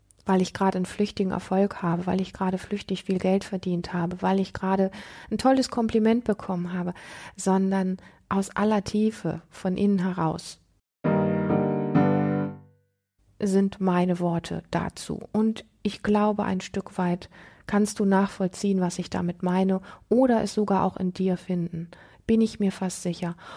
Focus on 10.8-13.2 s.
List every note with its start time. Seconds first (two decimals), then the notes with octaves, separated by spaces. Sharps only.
11.04 G2 D#3 G3 A#3 D#4
11.49 D3 G3 A#3 D#4
11.94 G2 D3 G3 B3 D4